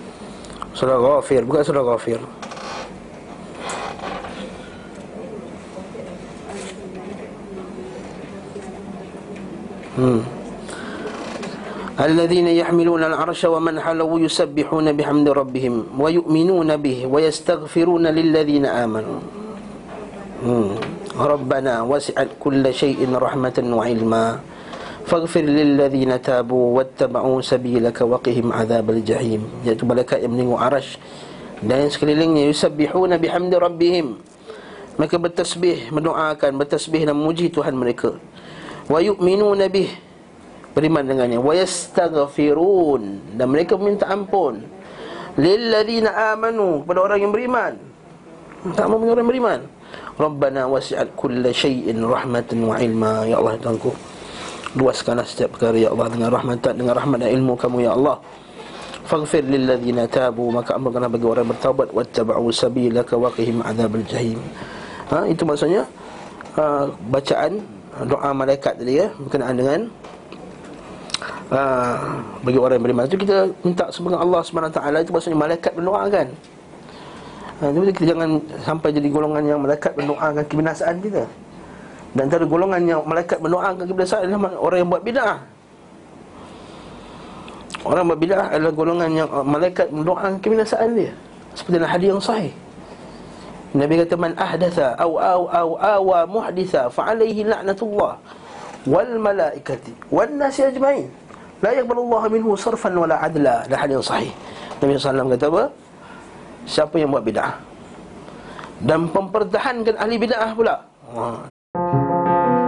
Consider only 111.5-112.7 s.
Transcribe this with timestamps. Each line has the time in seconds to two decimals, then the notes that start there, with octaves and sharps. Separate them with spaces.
111.75 F3
111.92 C#3
112.10 F3
112.26 F3
112.44 B3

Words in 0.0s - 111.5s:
Surah Ghafir, bukan surah Ghafir. Hmm الذين يحملون العرش ومن حوله يسبحون بحمد ربهم ويؤمنون به ويستغفرون للذين آمنوا ربنا وسعت كل شيء رحمة وعلما فاغفر للذين تابوا واتبعوا سبيلك وقهم عذاب الجحيم iaitu malaikat yang menengok arash dan yang sekelilingnya yusabbihuna bihamdi rabbihim mereka bertasbih mendoakan bertasbih dan memuji Tuhan mereka wa yu'minuna bih beriman dengannya. Wa yastaghfirun dan mereka meminta ampun. Lilladzina amanu. Kepada orang yang beriman. Tak mau orang yang beriman. Rabbana wasi'at kulla syai'in rahmatan wa ilma. Ya Allah Tuhanku. Luaskanlah setiap perkara ya Allah. Dengan rahmat dengan rahmat dan ilmu kamu ya Allah. Faghfir lilladzina tabu. Maka ampunkanlah bagi orang bertaubat. Wattaba'u sabilaka waqihim adzabal jahim. Ha itu maksudnya uh, bacaan doa malaikat tadi ya. Berkenaan dengan uh, bagi orang yang beriman. Itu kita minta semoga Allah SWT itu maksudnya malaikat mendoakan. Jadi kita jangan sampai jadi golongan yang malaikat mendoakan kebinasaan kita. Dan antara golongan yang malaikat mendoakan kebinasaan adalah orang yang buat bid'ah. Orang buat bid'ah adalah golongan yang uh, malaikat mendoakan kebinasaan dia. Seperti dalam hadis yang sahih. Nabi kata man ahdatha aw aw aw awa muhditha fa alaihi la'natullah wal malaikati wan nasi ajmain La yakbalullahu minhu sarfan wala adla. Dah hadis sahih. Nabi SAW kata apa? Siapa yang buat bid'ah? Dan mempertahankan ahli bid'ah pula. Ha,